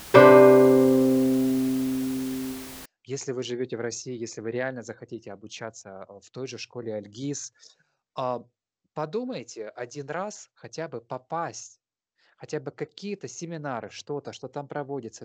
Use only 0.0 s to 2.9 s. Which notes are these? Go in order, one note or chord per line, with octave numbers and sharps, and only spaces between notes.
C3 D4 B4 C5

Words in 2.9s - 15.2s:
Если вы живете в России, если вы реально захотите обучаться в той же школе Альгиз, а, подумайте один раз хотя бы попасть, хотя бы какие-то семинары, что-то, что там проводится.